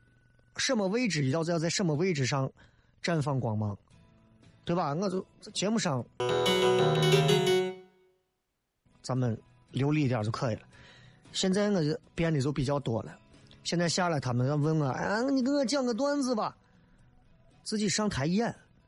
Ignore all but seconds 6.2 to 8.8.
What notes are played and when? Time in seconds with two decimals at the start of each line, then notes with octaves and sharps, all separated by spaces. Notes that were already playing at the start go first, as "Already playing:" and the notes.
Already playing: B2
6.29 E2
6.46 F#3 F#4
6.62 B2
6.79 D#2
6.95 D#2
7.03 F#4
7.12 C#3 G4
7.29 F#3 G#4
7.47 F#4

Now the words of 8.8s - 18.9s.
咱们流利一点就可以了。现在我就变的就比较多了。现在下来，他们要问我，哎，你给我讲个段子吧。自己上台演，